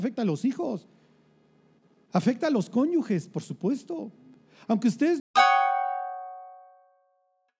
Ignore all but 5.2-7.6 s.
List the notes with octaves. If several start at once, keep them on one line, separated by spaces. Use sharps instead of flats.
C#5 F#5 G5 D#6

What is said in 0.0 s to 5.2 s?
afecta a los hijos, afecta a los cónyuges, por supuesto. Aunque ustedes